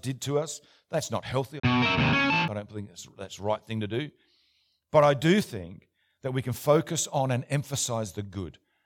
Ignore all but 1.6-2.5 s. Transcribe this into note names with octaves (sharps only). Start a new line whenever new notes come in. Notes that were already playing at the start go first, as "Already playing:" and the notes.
B2
A#4 E5
D#2 C3
C#4
E3 A5